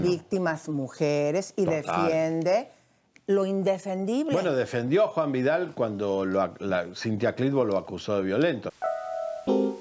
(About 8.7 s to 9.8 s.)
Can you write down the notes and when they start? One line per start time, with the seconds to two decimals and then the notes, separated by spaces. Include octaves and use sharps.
8.82 D#5 E5 F#5
9.47 G#3 C4 F#4 G4 A4 A#4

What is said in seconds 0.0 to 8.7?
víctimas mujeres y Total. defiende lo indefendible. Bueno, defendió a Juan Vidal cuando lo la, Cintia Clitbo lo acusó de violento.